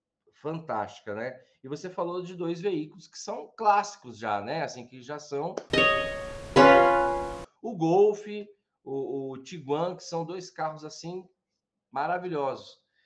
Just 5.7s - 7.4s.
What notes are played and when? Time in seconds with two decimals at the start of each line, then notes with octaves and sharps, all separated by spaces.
5.73 C#5 D#5
6.56 C#4 F4 B4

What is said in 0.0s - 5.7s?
fantástica, né? E você falou de dois veículos que são clássicos já, né? Assim, que já são